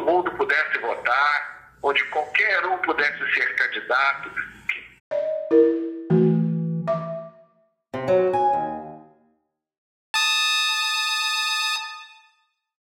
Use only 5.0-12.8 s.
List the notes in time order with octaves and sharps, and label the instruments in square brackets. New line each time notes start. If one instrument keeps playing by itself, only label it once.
[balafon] D5 D#5
E4 A#4
[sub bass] E3 [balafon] A3 F#4
[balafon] E5 D6
[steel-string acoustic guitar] C3
F#3
G#5
D#2
[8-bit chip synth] A5 D#6